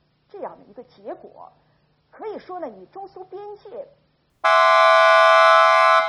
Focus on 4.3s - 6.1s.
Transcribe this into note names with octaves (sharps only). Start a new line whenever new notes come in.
E5 F#5 G#5 C6 D6 E6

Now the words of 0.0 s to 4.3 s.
这样的一个结果，可以说呢，以中苏边界